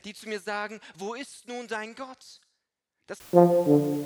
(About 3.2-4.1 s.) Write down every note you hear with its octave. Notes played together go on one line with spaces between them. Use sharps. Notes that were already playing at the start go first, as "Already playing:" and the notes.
F3
D3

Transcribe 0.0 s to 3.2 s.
die zu mir sagen, wo ist nun dein Gott? Das